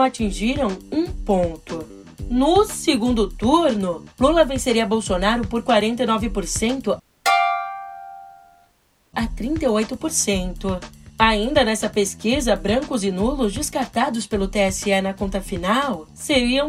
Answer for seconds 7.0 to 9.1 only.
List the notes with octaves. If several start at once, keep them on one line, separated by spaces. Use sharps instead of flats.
F5 G5 D6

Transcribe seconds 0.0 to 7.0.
atingiram um ponto. No segundo turno, Lula venceria Bolsonaro por 49%